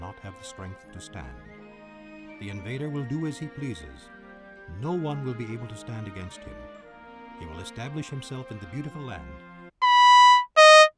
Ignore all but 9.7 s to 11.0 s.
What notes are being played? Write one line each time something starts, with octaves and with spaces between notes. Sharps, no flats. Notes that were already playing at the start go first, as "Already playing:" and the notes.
B5
D#5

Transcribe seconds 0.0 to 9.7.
not have the strength to stand. The invader will do as he pleases. No one will be able to stand against him. He will establish himself in the beautiful land